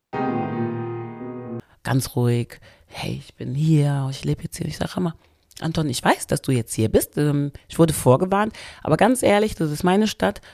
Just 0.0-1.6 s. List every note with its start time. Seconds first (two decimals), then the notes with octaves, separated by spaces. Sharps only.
0.13 C3 D#3 G#3 B3 D#4 G4
0.27 A#2
0.39 A2
0.52 A#2
1.19 B2
1.45 A#2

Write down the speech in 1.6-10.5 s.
ganz ruhig, hey, ich bin hier, ich lebe jetzt hier. Ich sage, mal, Anton, ich weiß, dass du jetzt hier bist. Ähm, ich wurde vorgewarnt. Aber ganz ehrlich, das ist meine Stadt.